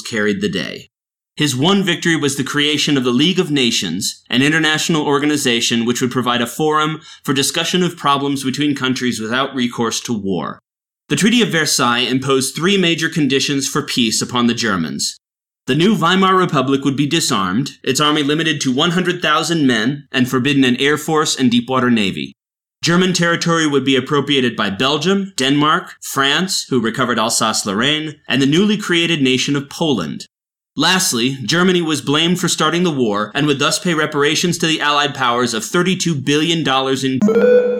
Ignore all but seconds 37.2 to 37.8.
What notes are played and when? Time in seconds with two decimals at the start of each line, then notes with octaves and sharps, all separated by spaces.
37.22 G#3
37.28 A4
37.35 A#4
37.42 B4